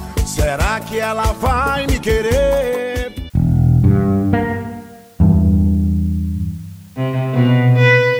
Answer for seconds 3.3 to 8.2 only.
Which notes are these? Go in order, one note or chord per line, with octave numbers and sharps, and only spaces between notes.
E1
G2
A#3
E2 G2
C3
B2
B4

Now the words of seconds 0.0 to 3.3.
Será que ela vai me querer?